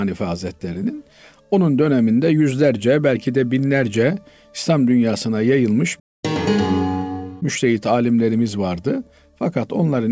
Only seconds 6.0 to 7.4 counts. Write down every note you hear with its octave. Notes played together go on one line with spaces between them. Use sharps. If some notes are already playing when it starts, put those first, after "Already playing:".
D#3
F2
G#3
F#2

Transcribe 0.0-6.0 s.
Hanife Hazretleri'nin. Onun döneminde yüzlerce belki de binlerce İslam dünyasına yayılmış